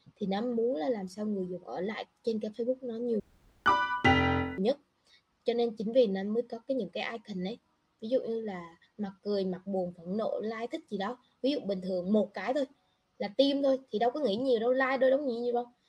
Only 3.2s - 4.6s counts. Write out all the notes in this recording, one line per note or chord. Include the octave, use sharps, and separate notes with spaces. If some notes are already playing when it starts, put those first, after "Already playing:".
B5 D6 F#6
F1 G5 B6 F7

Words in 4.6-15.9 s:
nhất. Cho nên chính vì nó mới có cái những cái icon ấy. Ví dụ như là mặt cười mặt buồn phẫn nộ like thích gì đó. Ví dụ bình thường một cái thôi là tim thôi thì đâu có nghĩ nhiều đâu like đâu đâu nghĩ nhiều đâu